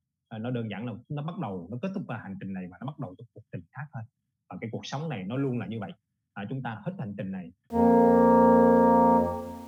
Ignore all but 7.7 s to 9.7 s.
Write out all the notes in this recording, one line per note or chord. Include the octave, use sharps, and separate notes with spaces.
F2 A#3